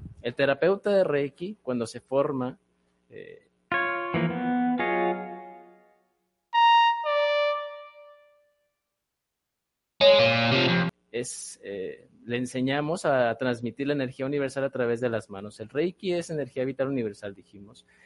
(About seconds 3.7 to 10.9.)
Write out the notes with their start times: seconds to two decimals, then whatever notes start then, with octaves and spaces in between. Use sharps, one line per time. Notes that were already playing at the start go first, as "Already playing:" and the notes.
3.72 F4 C#5
4.14 E3 F3 A#3
4.30 B3
4.79 F#3 F4 G#4 C#5 D#5
6.54 A#5
7.06 D5
10.01 G#3 C#5
10.19 A#2
10.51 C3 F3
10.68 F2